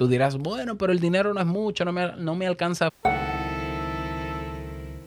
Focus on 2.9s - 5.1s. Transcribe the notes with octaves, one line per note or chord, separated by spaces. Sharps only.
C#2 D#3 F#3 C4 E4 A4 F#5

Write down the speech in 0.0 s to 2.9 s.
Tú dirás, bueno, pero el dinero no es mucho, no me, no me alcanza a